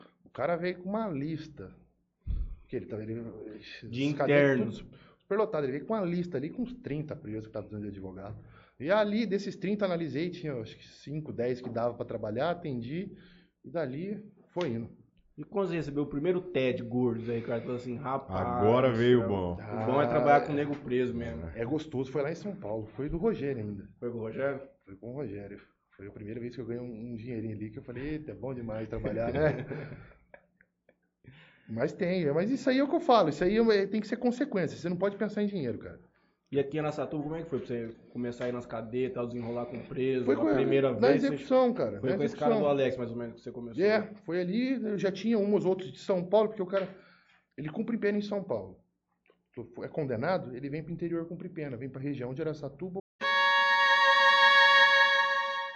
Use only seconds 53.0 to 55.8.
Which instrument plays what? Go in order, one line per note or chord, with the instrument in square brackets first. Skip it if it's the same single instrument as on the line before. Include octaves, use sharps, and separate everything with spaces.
[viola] C#5 A#5